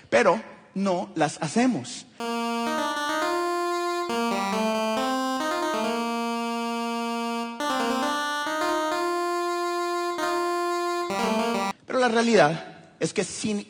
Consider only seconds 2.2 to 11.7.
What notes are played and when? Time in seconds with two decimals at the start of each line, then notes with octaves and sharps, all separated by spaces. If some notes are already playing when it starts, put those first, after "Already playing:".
Already playing: A#3
2.67 D#4
2.78 D4
2.96 D4
3.09 D#4
3.22 F4
4.09 A#3
4.31 G3
4.53 A3
4.75 A3
4.97 C4
5.40 D#4
5.51 F4
5.63 D#4
5.74 A3
5.84 A#3
7.60 D4
7.70 C4
7.80 A#3
7.90 C4
8.03 D4
8.46 D#4
8.61 F4
8.69 D#4
8.91 F4
10.18 D#4
10.22 F4
11.10 G3
11.19 A#3
11.24 A3
11.38 A#3
11.53 G3